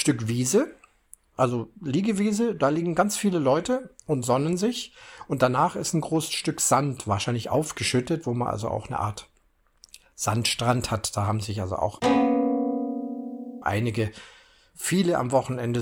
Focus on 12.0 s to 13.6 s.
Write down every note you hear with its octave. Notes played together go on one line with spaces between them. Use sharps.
A#3 B3 C#4